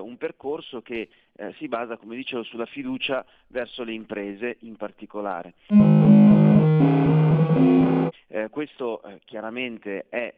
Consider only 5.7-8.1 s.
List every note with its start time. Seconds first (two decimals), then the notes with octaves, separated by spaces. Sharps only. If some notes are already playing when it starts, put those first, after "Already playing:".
Already playing: G#3
5.79 D#3
6.05 G#3
6.31 D#3
6.55 D#3
6.80 C#4
7.06 D#3
7.30 E3
7.56 C4
7.81 E3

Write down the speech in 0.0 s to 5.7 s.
un percorso che eh, si basa, come dicevo, sulla fiducia verso le imprese in particolare.